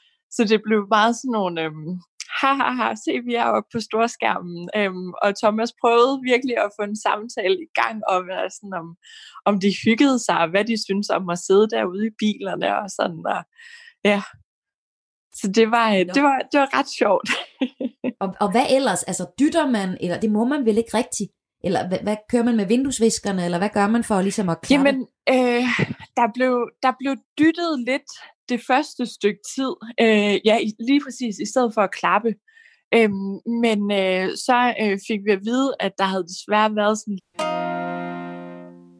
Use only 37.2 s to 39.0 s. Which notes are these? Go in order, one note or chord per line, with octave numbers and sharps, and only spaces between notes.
F3 C4 D#4 F5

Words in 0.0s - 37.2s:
Så det blev meget sådan nogle øh, ha, ha, ha, se, vi er oppe på storskærmen. Øhm, og Thomas prøvede virkelig at få en samtale i gang, og være sådan om, om de hyggede sig, og hvad de synes om at sidde derude i bilerne, og sådan, og ja. Så det var, øh, det var, det var ret sjovt. og, og hvad ellers? Altså, dytter man, eller det må man vel ikke rigtigt? Eller hvad, hvad kører man med vinduesviskerne, eller hvad gør man for ligesom at klappe? Jamen, øh, der, blev, der blev dyttet lidt det første stykke tid. Øh, ja, lige præcis, i stedet for at klappe. Øhm, men øh, så øh, fik vi at vide, at der havde desværre været sådan